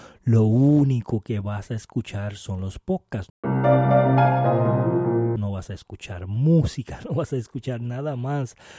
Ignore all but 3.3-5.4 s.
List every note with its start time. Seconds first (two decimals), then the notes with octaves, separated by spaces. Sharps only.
3.44 C2
3.64 C3 D5 F5
3.84 C2
3.90 D5 F5
4.04 C3
4.17 F5 G#5
4.24 C3
4.44 A#2 C5 D#5
4.64 C2
4.84 F3
5.05 A#2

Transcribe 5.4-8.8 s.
No vas a escuchar música, no vas a escuchar nada más.